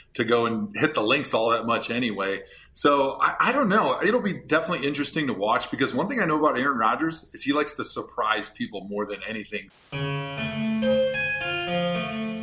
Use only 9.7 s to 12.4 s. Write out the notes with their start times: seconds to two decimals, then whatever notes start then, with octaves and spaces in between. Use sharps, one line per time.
9.93 C#3
10.37 A3
10.82 C5
11.14 G#5
11.41 F4
11.67 F3
11.95 A3